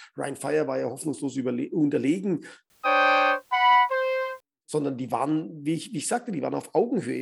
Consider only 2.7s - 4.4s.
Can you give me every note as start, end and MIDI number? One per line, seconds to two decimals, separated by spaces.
2.85 3.34 62
2.85 3.34 72
2.85 3.34 73
2.85 3.34 79
2.85 3.34 87
3.52 3.83 78
3.52 3.83 83
3.91 4.31 72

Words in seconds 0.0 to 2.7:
Ryan Fire war ja hoffnungslos unterlegen,